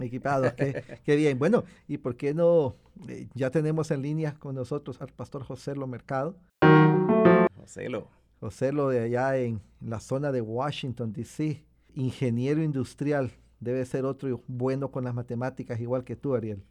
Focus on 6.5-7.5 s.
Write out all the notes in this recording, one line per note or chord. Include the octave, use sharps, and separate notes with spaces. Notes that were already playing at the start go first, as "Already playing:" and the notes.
D#3 F#3
F#3
F#3
A3
F3 F#3